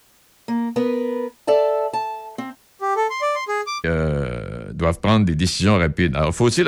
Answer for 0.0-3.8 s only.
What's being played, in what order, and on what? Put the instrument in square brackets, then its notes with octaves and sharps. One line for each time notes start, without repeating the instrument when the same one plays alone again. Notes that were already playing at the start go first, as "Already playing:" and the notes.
[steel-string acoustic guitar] A#3
B3 A#4 B4
A4 D5 E5 A5
A5
C4
[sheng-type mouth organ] G4
A4
C6
D5
C6
G#4
D6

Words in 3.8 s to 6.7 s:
euh, doivent prendre des décisions rapides. Alors, faut-il